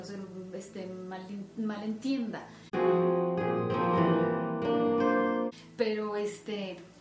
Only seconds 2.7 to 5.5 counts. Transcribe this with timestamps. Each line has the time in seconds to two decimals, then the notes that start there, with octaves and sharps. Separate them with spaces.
2.73 F3 C4 F#4 G#4
3.37 A#2 G#4
3.70 F3 A#3 C4
3.93 E3 G3 A#4
4.62 A#3 D4
4.98 F4 C5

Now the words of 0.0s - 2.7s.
se este, mal, malentienda,